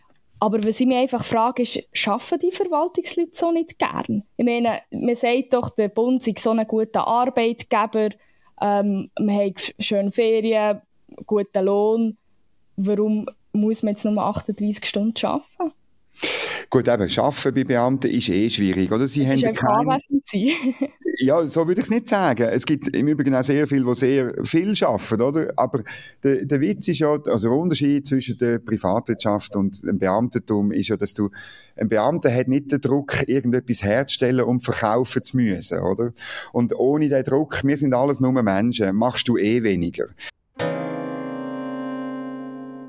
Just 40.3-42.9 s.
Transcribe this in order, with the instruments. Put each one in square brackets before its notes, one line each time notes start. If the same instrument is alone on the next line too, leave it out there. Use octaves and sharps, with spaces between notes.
[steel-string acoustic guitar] C#3 A#3 D4 [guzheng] E3 D#4 [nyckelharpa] C4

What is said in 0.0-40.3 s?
Aber was ich mich einfach frage, ist, schaffen die Verwaltungsleute so nicht gern? Ich meine, man sagt doch, der Bund sei so ein guter Arbeitgeber, ähm, man hat schöne Ferien, guten Lohn. Warum muss man jetzt nur 38 Stunden arbeiten? Gut, eben, arbeiten bei Beamten ist eh schwierig, oder? Sie das haben ist kein... Ja, so würde ich es nicht sagen. Es gibt im Übrigen auch sehr viele, die sehr viel arbeiten, oder? Aber der, der Witz ist ja, also der Unterschied zwischen der Privatwirtschaft und dem Beamtentum ist ja, dass du ein Beamter hat nicht den Druck, irgendetwas herzustellen und verkaufen zu müssen, oder? Und ohne den Druck, wir sind alles nur Menschen, machst du eh weniger.